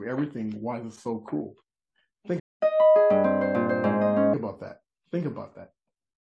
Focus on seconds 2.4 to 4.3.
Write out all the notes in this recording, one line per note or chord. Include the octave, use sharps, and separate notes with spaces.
D#5
B5
G#4
G2
C4
C5
A#2
C5
G#2
D#5
C#4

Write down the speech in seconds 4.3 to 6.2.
about that. Think about that.